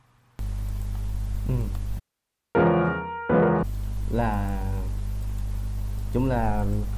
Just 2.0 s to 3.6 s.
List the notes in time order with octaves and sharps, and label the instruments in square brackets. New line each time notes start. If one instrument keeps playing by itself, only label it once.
[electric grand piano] E2 C#3 F3 G#3 B3 A#4
E2 C#3 F3 G#3 B3 B4
A#4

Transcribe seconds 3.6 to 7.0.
là chúng là